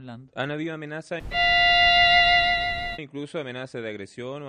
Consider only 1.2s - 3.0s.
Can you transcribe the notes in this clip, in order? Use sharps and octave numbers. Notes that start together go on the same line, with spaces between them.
F5 B6